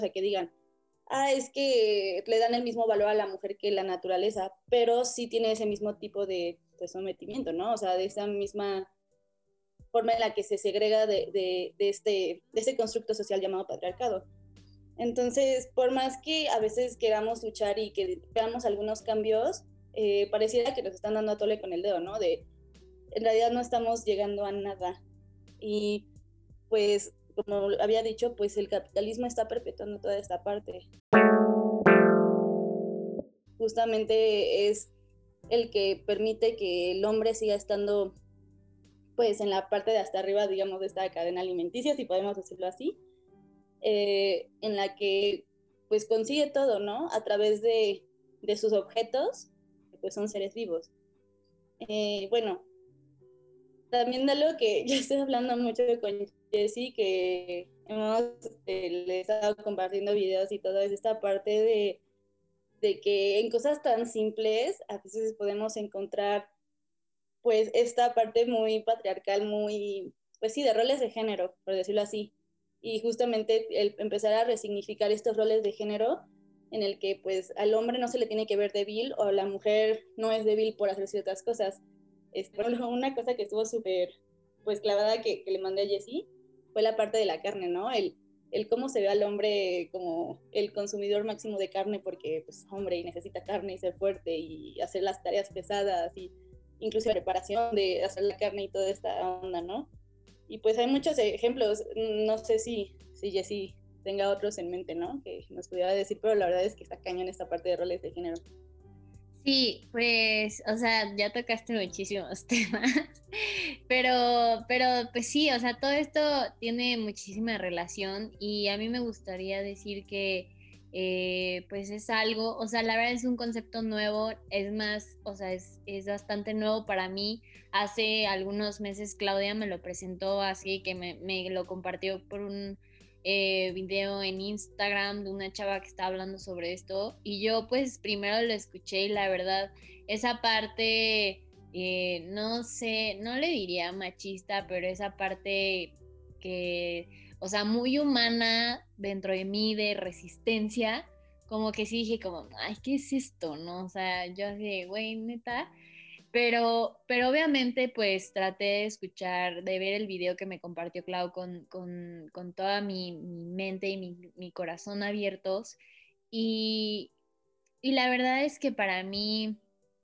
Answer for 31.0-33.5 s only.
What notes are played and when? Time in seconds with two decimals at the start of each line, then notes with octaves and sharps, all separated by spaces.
31.13 G#3 A3 F#4 C#5
31.86 F3 G3 A3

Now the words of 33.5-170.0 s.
Justamente es el que permite que el hombre siga estando pues en la parte de hasta arriba, digamos, de esta cadena alimenticia, si podemos decirlo así, eh, en la que pues consigue todo, ¿no? A través de, de sus objetos, que pues son seres vivos. Eh, bueno, también de lo que yo estoy hablando mucho con Jessie, que hemos eh, le estado compartiendo videos y todo, es esta parte de, de que en cosas tan simples a veces podemos encontrar pues esta parte muy patriarcal, muy, pues sí, de roles de género, por decirlo así. Y justamente el empezar a resignificar estos roles de género en el que pues al hombre no se le tiene que ver débil o la mujer no es débil por hacer ciertas cosas. Es, ejemplo, una cosa que estuvo súper pues clavada que, que, le mandé a Jessie fue la parte de la carne, ¿no? El, el cómo se ve al hombre como el consumidor máximo de carne porque pues hombre y necesita carne y ser fuerte y hacer las tareas pesadas y incluso la preparación de hacer la carne y toda esta onda, ¿no? Y pues hay muchos ejemplos, no sé si, si Jessie tenga otros en mente, ¿no? Que nos pudiera decir, pero la verdad es que está cañón esta parte de roles de género. Sí, pues, o sea, ya tocaste muchísimos temas, pero, pero, pues sí, o sea, todo esto tiene muchísima relación y a mí me gustaría decir que, eh, pues es algo, o sea, la verdad es un concepto nuevo, es más, o sea, es, es, bastante nuevo para mí. Hace algunos meses Claudia me lo presentó así, que me, me lo compartió por un eh, video en Instagram de una chava que está hablando sobre esto y yo pues primero lo escuché y la verdad esa parte, eh, no sé, no le diría machista, pero esa parte que, o sea, muy humana dentro de mí de resistencia, como que sí dije como, ay, ¿qué es esto? ¿No? O sea, yo así, güey, neta. Pero, pero obviamente pues traté de escuchar, de ver el video que me compartió Clau con, con, con toda mi, mi, mente y mi, mi corazón abiertos. Y, y la verdad es que para mí